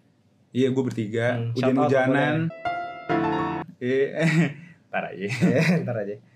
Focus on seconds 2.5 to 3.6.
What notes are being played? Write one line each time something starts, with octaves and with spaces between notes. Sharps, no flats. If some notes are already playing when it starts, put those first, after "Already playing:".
Already playing: E5
F5
F2 D3 A3 E4 F5
A5
A#5
C#6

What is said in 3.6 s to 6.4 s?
iya. Tar aja. Iya, ntar aja.